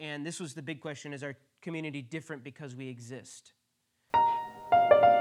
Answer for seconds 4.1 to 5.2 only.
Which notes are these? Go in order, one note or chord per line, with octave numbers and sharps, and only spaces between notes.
A#5
F5
D5
F5